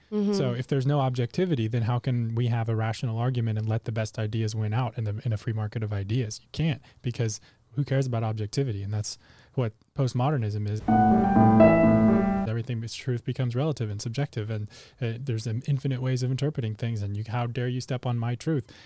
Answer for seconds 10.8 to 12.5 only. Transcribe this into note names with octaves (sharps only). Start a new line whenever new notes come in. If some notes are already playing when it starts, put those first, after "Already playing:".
A2 F#5
G3
G5
A2
E3 E5
A2
G3